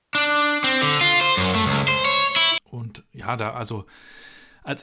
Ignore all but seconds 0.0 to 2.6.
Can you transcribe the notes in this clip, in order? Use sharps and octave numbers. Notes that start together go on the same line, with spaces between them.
D4
C4
D3
F4
C5
F#2
A3
C#2
C5
C#5
E4